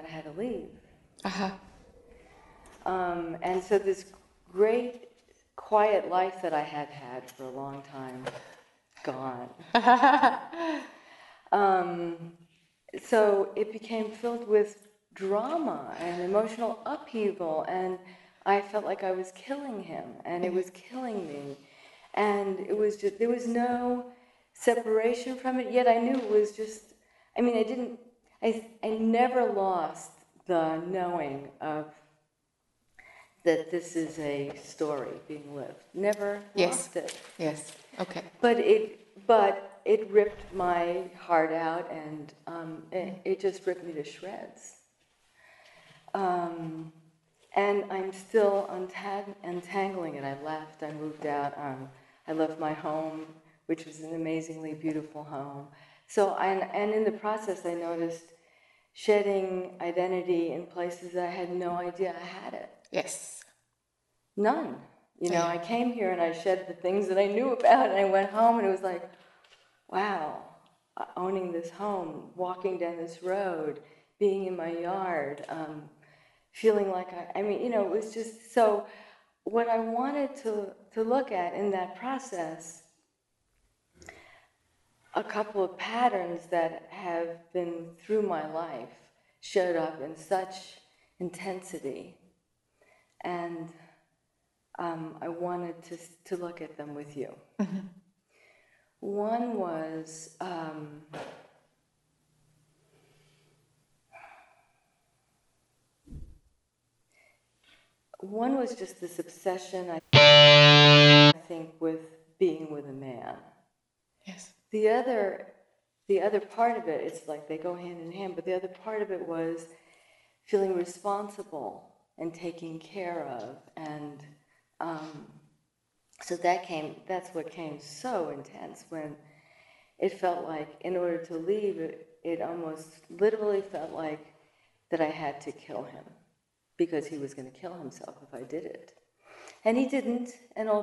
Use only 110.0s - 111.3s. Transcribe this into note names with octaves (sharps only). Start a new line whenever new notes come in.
D3 D5